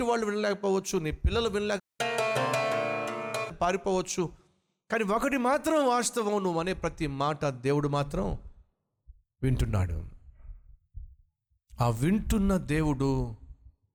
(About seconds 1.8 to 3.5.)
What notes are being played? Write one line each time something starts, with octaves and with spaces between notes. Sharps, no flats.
A3 A#3
A3
D3 A#3 C4
A3
A#2
A#2
A3